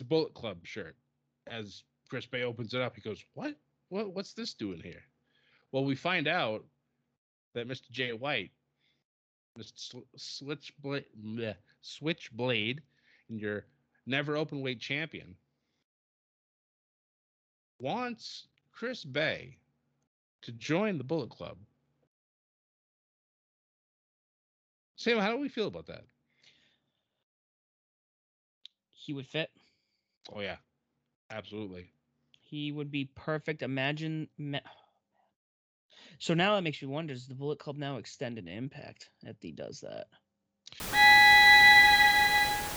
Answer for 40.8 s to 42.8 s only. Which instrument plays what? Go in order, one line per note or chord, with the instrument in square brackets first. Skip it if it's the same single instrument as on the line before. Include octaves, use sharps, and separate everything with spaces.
[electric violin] G#5 B6